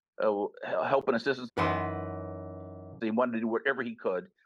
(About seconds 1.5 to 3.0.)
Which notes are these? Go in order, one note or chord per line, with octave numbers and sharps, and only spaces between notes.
F#2 E3 D#4 B4 F#5 C6